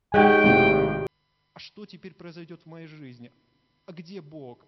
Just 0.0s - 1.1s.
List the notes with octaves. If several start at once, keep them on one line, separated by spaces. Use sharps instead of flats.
G#3 D#4 G4 C#5 F#5 G5
G#1 A2 C3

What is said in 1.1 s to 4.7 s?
А что теперь произойдет в моей жизни? А где Бог?